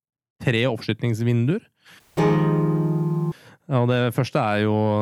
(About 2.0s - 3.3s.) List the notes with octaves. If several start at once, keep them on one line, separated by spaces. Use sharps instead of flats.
D#3 F3 G#3 D#4 G4 G#4